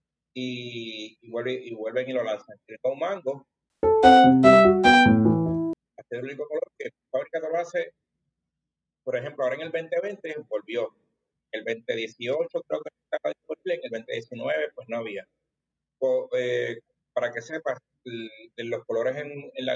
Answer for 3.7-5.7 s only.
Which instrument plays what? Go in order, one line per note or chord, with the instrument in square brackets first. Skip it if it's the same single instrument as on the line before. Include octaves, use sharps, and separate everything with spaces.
[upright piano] A4
[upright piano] C4 [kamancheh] F#5
[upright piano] C3
[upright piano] G3 [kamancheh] E5
[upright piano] F#4
[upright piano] B3 [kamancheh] G5
[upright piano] A2
E3
E4